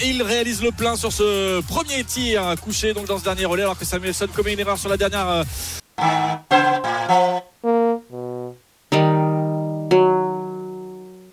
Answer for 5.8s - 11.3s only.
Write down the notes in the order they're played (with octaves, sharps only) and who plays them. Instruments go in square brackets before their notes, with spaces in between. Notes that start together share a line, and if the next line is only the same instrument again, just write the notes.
[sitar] G#2 D#3
C#3 B3 C5
A2
F3
[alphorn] A#3
B2
[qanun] D#3 G3 D#4
F#3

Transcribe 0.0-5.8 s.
Et il réalise le plein sur ce premier tir couché donc dans ce dernier relais. Alors que Samuelsson commet une erreur sur la dernière